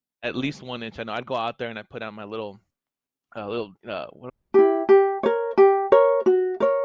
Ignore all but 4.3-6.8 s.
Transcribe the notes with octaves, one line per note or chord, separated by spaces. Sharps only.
E4 G4
G4
A#4 C#5
G4
A#4 C#5
F#4
A#4 C#5